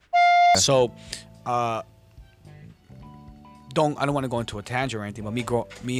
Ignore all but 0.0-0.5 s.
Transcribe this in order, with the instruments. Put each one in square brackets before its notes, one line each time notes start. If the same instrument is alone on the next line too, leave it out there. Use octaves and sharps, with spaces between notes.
[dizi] F5